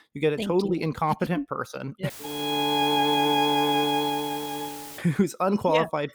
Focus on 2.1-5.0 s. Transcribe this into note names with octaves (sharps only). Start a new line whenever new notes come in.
D3 G#5